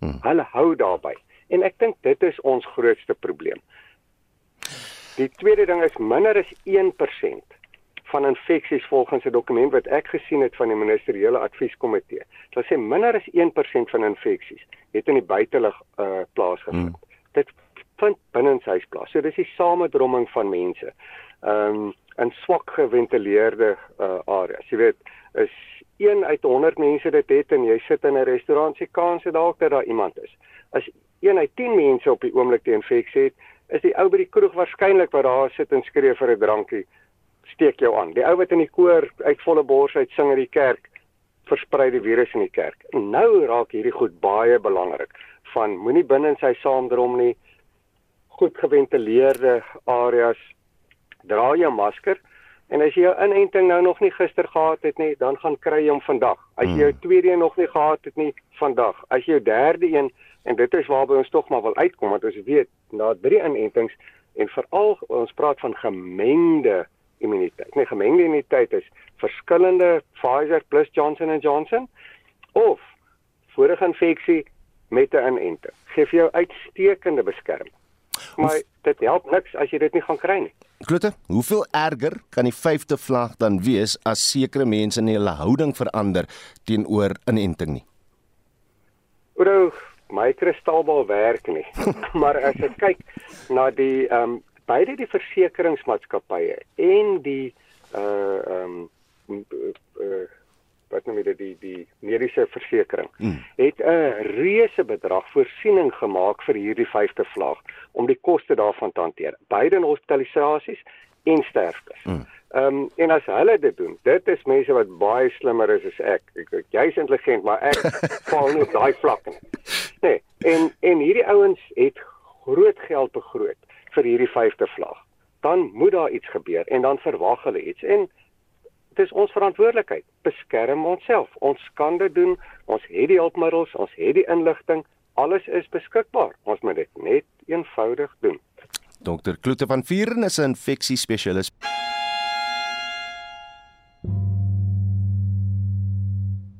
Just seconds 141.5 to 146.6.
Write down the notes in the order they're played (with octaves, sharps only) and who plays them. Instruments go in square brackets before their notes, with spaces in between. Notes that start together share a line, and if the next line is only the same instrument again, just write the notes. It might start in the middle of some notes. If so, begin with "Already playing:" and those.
[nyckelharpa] F5 G#5
[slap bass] G2 F3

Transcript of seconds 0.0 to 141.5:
hmm. hulle hou daarby en ek dink dit is ons grootste probleem die tweede ding is minder as 1% van infeksies volgens 'n dokument wat ek gesien het van die ministeriële advieskomitee. Dit sê minder as 1% van infeksies het in die buitelug uh, plaasgevind. Hmm. Dit vind binnenshuis plaas. So dis die samedromming van mense. Ehm um, in swak geventileerde uh, areas. Jy weet, is 1 uit 100 mense dit het en jy sit in 'n restaurant, se kans is dalk dat daar iemand is. As 1 uit 10 mense op die oomblik die infeksie het, is die ou by die kroeg waarskynlik wat daar sit en skree vir 'n drankie steek jou aan. Die ou wat in die koor uit volle bors uit sing in die kerk versprei die virus in die kerk. En nou raak hierdie goed baie belangrik. Van moenie binne in sy saamdrom nie. Goed geventileerde areas. Dra jou masker. En as jy jou inenting nou nog nie gister gehad het nie, dan gaan kry jy hom vandag. As jy jou hmm. tweede een nog nie gehad het nie, vandag. As jy jou derde een en dit is waarby ons tog maar wil uitkom want ons weet na drie inentings en veral ons praat van gemengde immuniteit. Nee, gemengde immuniteit is verskillende Pfizer plus Johnson & Johnson of vorige infeksie met 'n inenting. Geef jou uitstekende beskerming. Maar dit help niks as jy dit nie gaan kry nie. Klote, hoeveel erger kan die vyfde vlag dan wees as sekere mense nie hulle houding verander teenoor inenting nie? Oor my kristalbal werk nie. maar as ek kyk na die ehm um, beide die versekeringsmaatskappye en die uh ehm um, uh, wat noem jy dit die die mediese versekering mm. het 'n reuse bedrag voorsiening gemaak vir hierdie vyfde vlaag om die koste daarvan te hanteer beide hospitalisasies en sterftes. Mm. Ehm um, en as hulle dit doen, dit is mense wat baie slimmer is as ek. Ek, ek jy's intelligent, maar ek val nie op daai vlak nie. Nee, en en hierdie ouens het groot geld begroot vir hierdie vyfde vlag. Dan moet daar iets gebeur en dan verwag hulle iets en dit is ons verantwoordelikheid. Beskerm onsself. Ons kan dit doen. Ons het die hulpmiddels, ons het die inligting. Alles is beskikbaar. Ons moet dit net eenvoudig doen. Dr. Kloete van Vieren is 'n infeksiespesialis